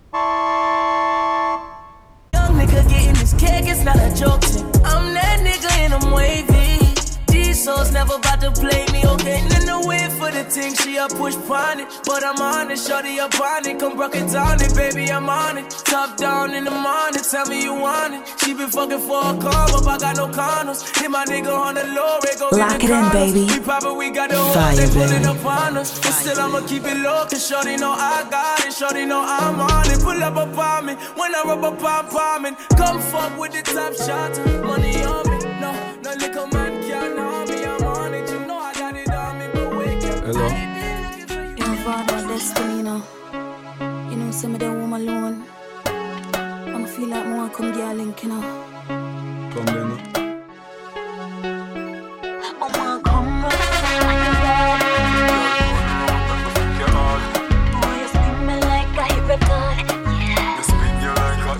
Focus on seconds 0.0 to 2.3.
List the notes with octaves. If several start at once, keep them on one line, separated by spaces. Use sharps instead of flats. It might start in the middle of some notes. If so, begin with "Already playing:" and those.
E4 D5 A5 C6 C#6